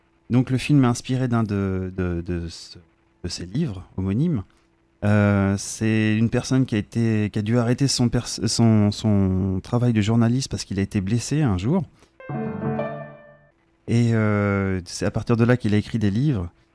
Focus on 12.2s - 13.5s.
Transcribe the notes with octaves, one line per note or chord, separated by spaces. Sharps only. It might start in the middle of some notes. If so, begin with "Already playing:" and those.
Already playing: C5
D3 A3
G2
D3 A3
D5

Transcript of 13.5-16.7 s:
Et euh, c'est à partir de là qu'il a écrit des livres.